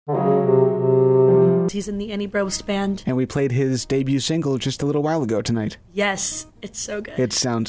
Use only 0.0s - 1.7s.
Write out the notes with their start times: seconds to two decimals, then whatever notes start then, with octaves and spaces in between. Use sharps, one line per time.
0.08 D3
0.14 C#3 F#3 G#3
0.43 C3
0.72 C3
1.28 F3 G3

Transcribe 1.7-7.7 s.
he's in the Annie Brobst band. And we played his debut single just a little while ago tonight. Yes, it's so good. It sounds